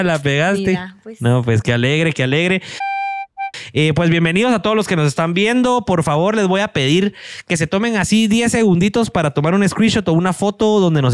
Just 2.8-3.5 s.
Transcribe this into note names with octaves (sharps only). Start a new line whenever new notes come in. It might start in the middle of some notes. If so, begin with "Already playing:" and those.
Already playing: G5
G5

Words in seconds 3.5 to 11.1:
Eh, pues bienvenidos a todos los que nos están viendo. Por favor, les voy a pedir que se tomen así 10 segunditos para tomar un screenshot o una foto donde nos